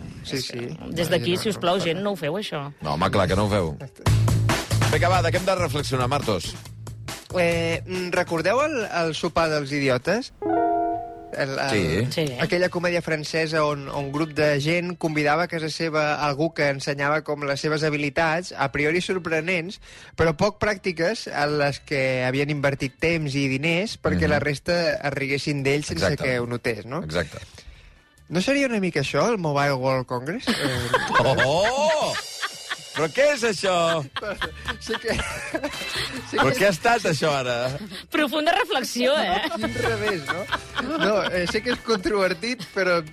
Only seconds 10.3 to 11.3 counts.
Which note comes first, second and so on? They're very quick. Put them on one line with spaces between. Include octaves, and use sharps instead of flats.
G#4 E4 F#5 F5 A#4